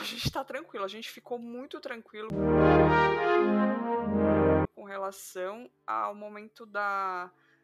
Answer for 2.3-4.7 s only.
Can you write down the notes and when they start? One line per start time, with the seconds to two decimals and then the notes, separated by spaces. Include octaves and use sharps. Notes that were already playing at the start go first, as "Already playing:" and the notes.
Already playing: D#2 D#3 G3
2.49 F4 G#4
2.79 G4 A#4
3.08 F4 G#4
3.37 G#3 C4
3.68 A#3
3.96 F2 D#3 G3 G#3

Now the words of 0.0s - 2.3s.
gente tá tranquilo. A gente ficou muito tranquilo